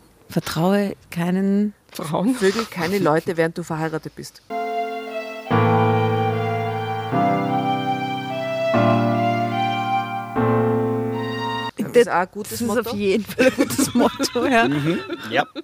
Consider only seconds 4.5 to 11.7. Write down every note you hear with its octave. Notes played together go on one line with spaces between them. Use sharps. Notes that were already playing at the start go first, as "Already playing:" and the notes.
Already playing: A3 C4 F5
E5
A2 E3 A#3 G5
F5
G5
C3 E3 G3 D4 F5
G5
E5
A#2 G3 D4 F4
F5
G5
A#2 A3 C4
A#5